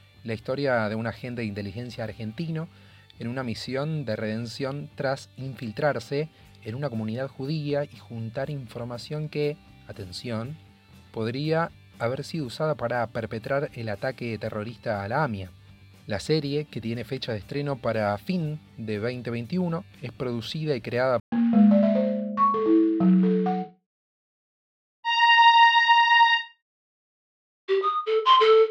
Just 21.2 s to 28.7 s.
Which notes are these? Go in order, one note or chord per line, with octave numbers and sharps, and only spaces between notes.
A#3
G#3
D5
E5
C5
C#6
A4
E4
F#3
A4
F#5
A#5
G4
D#6
A4
C6
A4